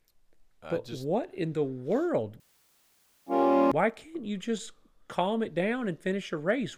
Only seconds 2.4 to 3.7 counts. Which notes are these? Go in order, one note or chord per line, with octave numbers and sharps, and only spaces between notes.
G3 A#3 C#4 F4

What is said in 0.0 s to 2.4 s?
But just, what in the world?